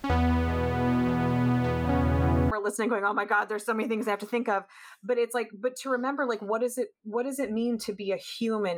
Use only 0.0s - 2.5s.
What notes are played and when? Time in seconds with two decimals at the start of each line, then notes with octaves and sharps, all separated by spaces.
0.04 C#4
0.09 E2 B3
0.29 E2
0.48 B2
0.68 B2
0.87 B2
1.07 E2
1.25 E2
1.45 B2
1.64 E2 B3
1.84 C#3
1.89 C#4
2.03 E2
2.15 C#4
2.22 E3